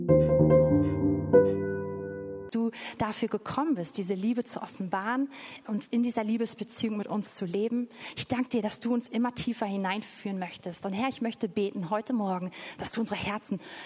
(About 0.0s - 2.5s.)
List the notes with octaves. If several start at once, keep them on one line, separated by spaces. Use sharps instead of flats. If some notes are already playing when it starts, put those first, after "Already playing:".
Already playing: F3 B3
D#2 C5
C5
D#2
C5
G2
G2
G3 B4